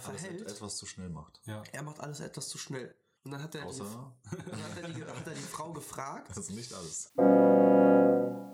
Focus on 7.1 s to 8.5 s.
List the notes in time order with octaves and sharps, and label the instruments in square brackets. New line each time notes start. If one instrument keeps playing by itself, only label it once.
[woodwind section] B2 F3 G3 C#4